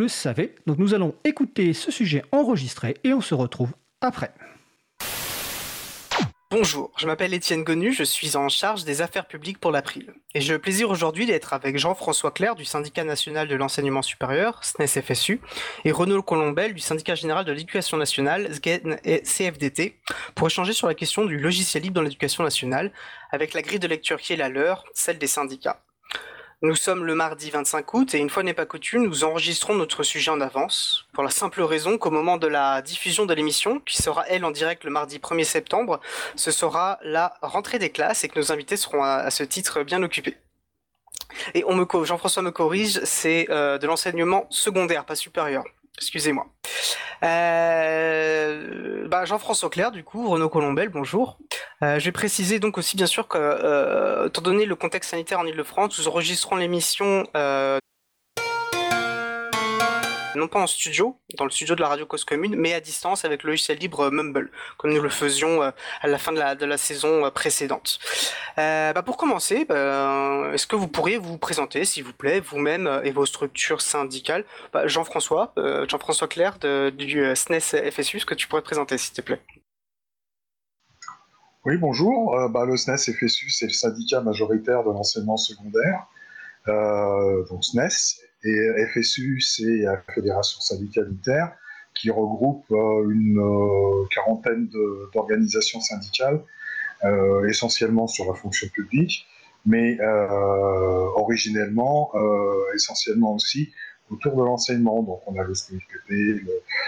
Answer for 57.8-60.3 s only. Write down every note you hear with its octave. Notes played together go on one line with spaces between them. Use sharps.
A#4
F4
A#3
A3
A#3
G5